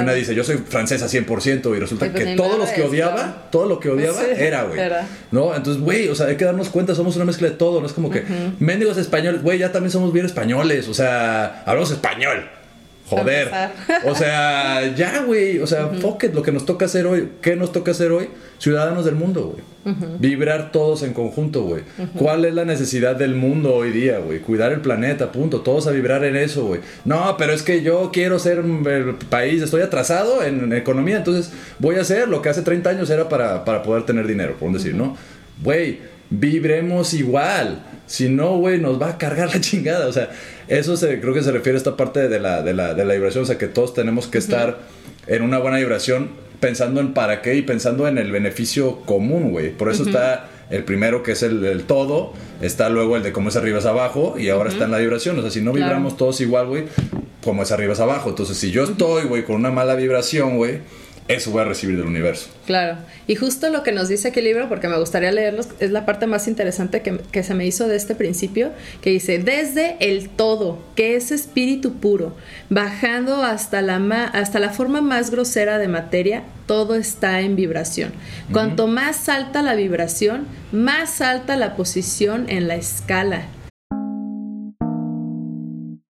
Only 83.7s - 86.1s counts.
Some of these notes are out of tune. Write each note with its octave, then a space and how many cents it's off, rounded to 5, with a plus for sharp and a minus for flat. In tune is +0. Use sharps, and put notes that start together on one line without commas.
G#3 +30 C#4 -35
E3 +0 A#3 +0 D4 +40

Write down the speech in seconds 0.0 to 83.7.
y una dice, yo soy francesa 100% y resulta Sí, pues que todos los que odiaba, claro. todo lo que odiaba Sí, era, güey. ¿No? Entonces, güey, o sea, hay que darnos cuenta, somos una mezcla de todo, no es como que mendigos españoles, güey, ya también somos bien españoles, o sea, hablamos español. Joder. O sea, ya, güey, o sea, fuck it, lo que nos toca hacer hoy, ¿qué nos toca hacer hoy? Ciudadanos del mundo, güey. Vibrar todos en conjunto, güey. ¿Cuál es la necesidad del mundo hoy día, güey? Cuidar el planeta, punto. Todos a vibrar en eso, güey. No, pero es que yo quiero ser un el país, estoy atrasado en economía, entonces voy a hacer lo que hace 30 años era para, para poder tener dinero, por decir, ¿no? Güey, vibremos igual. Si no, güey, nos va a cargar la chingada. O sea, eso se, creo que se refiere a esta parte de la, de la, de la vibración. O sea, que todos tenemos que estar en una buena vibración pensando en para qué y pensando en el beneficio común, güey. Por eso está el primero que es el, el todo, está luego el de cómo es arriba es abajo y ahora está en la vibración. O sea, si no Claro. vibramos todos igual, güey, como es arriba es abajo. Entonces, si yo estoy, güey, con una mala vibración, güey, eso voy a recibir del universo. Claro. Y justo lo que nos dice aquí el libro, porque me gustaría leerlos, es la parte más interesante que, que se me hizo de este principio, que dice, desde el todo, que es espíritu puro, bajando hasta la, ma- hasta la forma más grosera de materia, todo está en vibración. Cuanto más alta la vibración, más alta la posición en la escala.